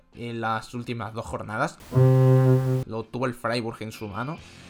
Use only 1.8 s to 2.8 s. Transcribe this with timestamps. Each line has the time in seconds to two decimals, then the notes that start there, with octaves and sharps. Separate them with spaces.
1.93 C3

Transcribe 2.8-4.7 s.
Lo tuvo el Freiburg en su mano.